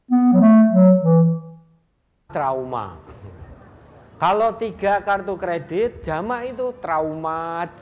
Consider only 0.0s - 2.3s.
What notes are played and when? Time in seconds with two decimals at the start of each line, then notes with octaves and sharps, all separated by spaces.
0.11 B3
0.33 F#3
0.41 A3
0.71 F#3
1.01 E3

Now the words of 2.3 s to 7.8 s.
trauma. Kalau tiga kartu kredit, jamak itu traumat,